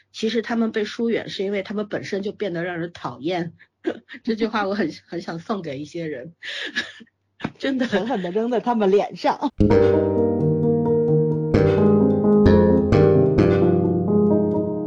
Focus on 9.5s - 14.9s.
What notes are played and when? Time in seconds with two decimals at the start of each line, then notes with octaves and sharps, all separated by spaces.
9.60 G#2
9.70 G2 A#4
9.93 D#4
10.16 A#3
10.39 D#3
10.63 A#3
10.85 A#4
11.08 D#3
11.31 A#4
11.54 G2 D#3
11.78 G#3
12.01 C4
12.24 G#3
12.46 F2 G#3
12.70 C4
12.92 G2 D#3
13.15 C3
13.38 G2 F3
13.62 F3
13.84 F3
14.08 G#3
14.30 D#4
14.54 D#4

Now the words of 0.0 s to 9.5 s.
其实他们被疏远是因为他们本身就变得让人讨厌。这句话我很很想送给一些人。真的狠狠的扔在他们脸上。